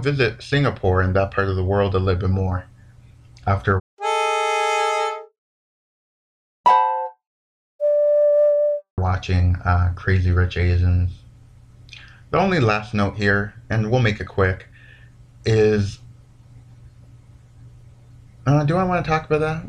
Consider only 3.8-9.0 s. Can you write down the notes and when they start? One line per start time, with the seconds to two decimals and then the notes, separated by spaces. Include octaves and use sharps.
4.01 G#4 A4 D#5
6.66 C5 F#5 A5 B5
7.81 D5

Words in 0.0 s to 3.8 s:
visit Singapore and that part of the world a little bit more after